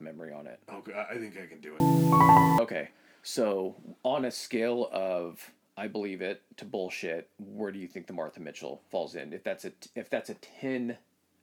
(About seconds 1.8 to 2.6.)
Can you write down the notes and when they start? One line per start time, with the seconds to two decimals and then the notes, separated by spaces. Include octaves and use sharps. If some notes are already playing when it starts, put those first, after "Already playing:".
Already playing: C#3 E3 A5
2.12 C#6
2.20 B5
2.29 A5
2.37 B5